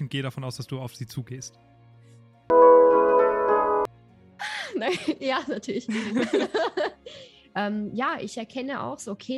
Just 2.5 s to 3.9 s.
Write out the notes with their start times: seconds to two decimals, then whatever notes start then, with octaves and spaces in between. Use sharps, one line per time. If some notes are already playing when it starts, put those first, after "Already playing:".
Already playing: G#3 B3 E4 B4
2.62 C#5
2.90 G#3 C#4 E4 B4
3.08 B4
3.19 A4
3.48 G#3 D4 G#4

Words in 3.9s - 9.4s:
Nein, ja, natürlich. Ähm, ja, ich erkenne auch so, okay,